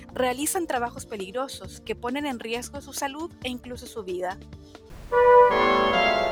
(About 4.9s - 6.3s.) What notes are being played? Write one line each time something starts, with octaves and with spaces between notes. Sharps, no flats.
B4 D5
A2 G3 B3 A4 C#5 C6
F3 F#3 G#3 E5 F5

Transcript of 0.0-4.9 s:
realizan trabajos peligrosos que ponen en riesgo su salud e incluso su vida.